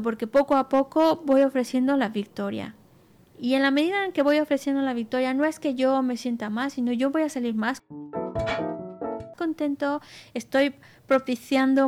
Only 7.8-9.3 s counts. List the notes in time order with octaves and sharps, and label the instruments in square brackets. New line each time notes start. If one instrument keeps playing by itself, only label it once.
[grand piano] D3
F#3 B3 E4 A4
[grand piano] A2 [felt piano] E5
[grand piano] F3 A#3 D#4 G4
F#3
A#3 C#4 E4 A4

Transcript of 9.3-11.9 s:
contento, estoy propiciando